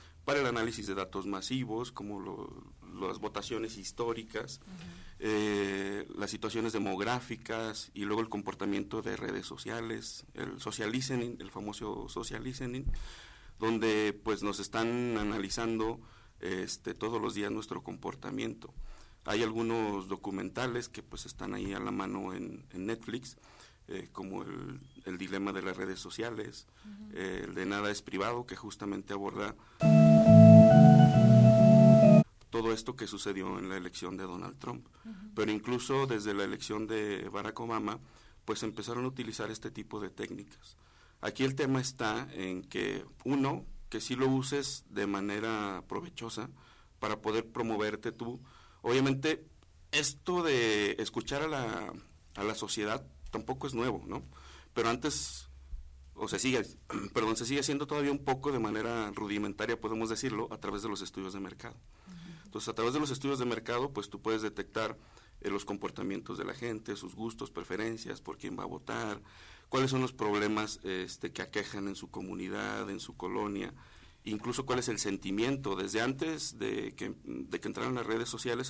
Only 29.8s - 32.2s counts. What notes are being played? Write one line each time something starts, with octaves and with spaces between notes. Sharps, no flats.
D#3 A3 E5
A2 E3 A3 E5
C#3 E3 A3 F#5
F#5
F#5
B2 F#3 A3 E5
E5
E5
C#3 F#3 A3
D#3 F#3 A3 D#5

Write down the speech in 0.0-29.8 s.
para el análisis de datos masivos, como las votaciones históricas, eh, las situaciones demográficas y luego el comportamiento de redes sociales, el social listening, el famoso social listening, donde pues nos están analizando este, todos los días nuestro comportamiento. Hay algunos documentales que pues están ahí a la mano en, Netflix, eh, como el, dilema de las redes sociales, eh, el de nada es privado, que justamente aborda